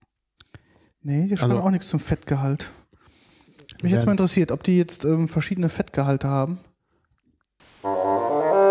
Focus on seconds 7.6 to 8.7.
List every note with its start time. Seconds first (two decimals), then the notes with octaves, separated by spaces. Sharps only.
7.84 G2
7.94 F#2
8.04 G2
8.17 A#2
8.29 D3
8.40 D#3
8.51 G3